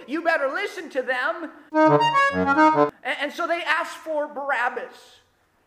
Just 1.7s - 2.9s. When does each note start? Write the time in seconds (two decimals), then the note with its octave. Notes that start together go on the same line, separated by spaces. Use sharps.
1.74 D#4
1.88 D3
2.00 A#5
2.14 C#5
2.31 F#2
2.45 C#4
2.57 D#4
2.74 D3